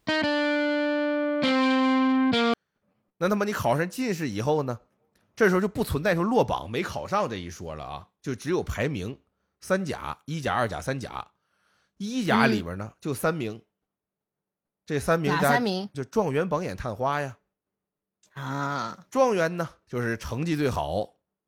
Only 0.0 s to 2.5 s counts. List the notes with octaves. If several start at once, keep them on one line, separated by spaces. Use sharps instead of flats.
D#4
D4
C4
A#3